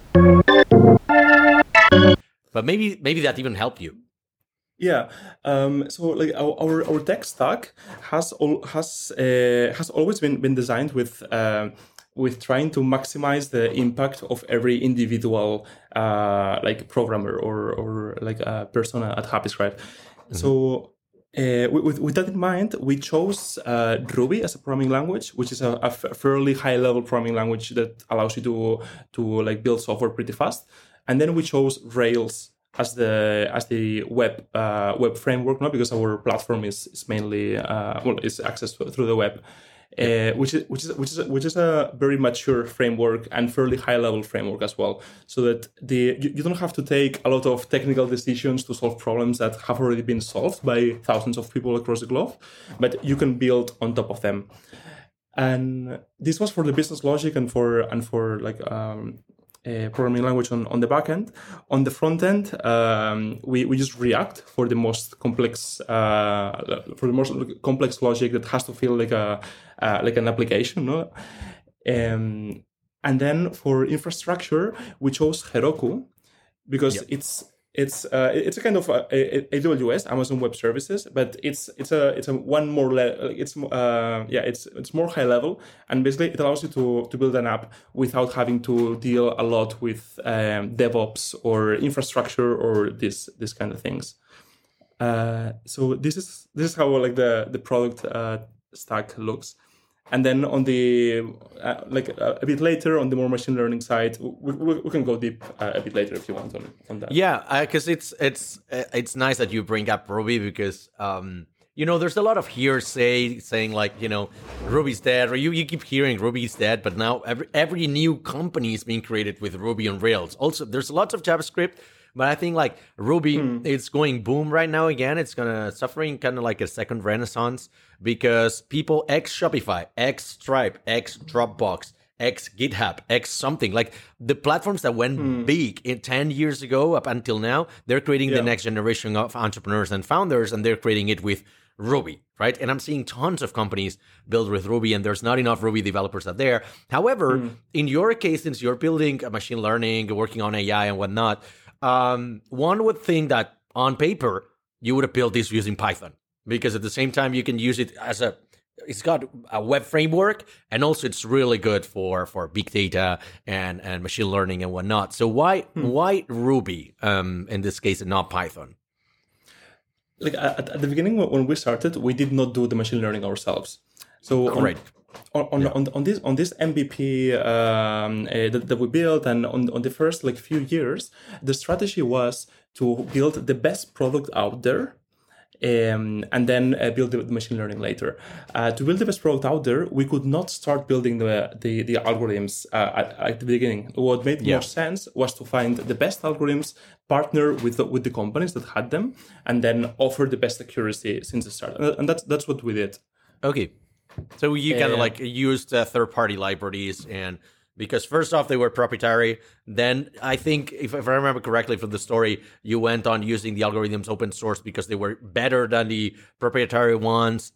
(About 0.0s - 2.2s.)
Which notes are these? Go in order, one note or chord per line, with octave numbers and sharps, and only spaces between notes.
F2 F3 C#5
D4 G4 C5 A6
G#2 C3 F#3 A3 A#3 F4
D4 F5 A5
E5 A5 B5 C#6 E6
G2 F#3 D4 C#5 F#6 G#6